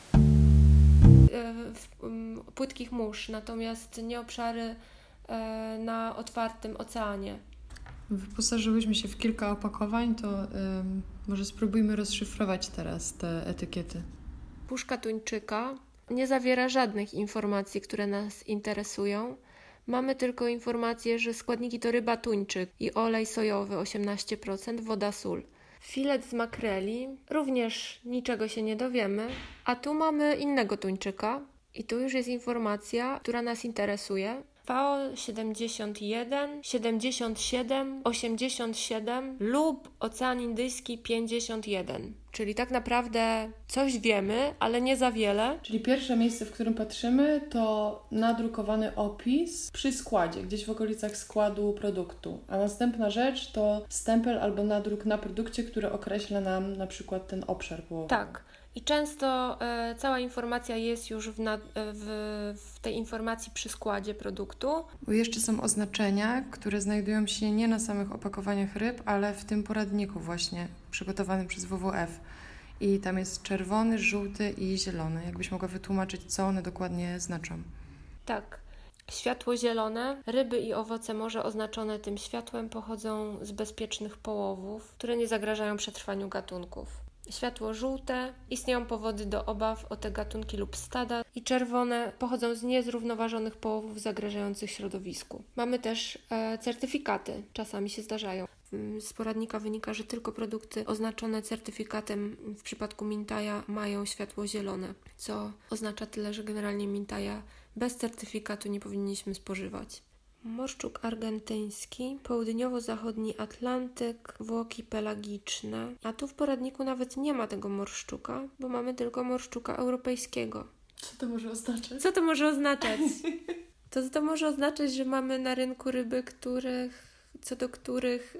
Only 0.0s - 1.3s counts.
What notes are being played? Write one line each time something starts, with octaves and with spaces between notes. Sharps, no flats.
D2
C2 G2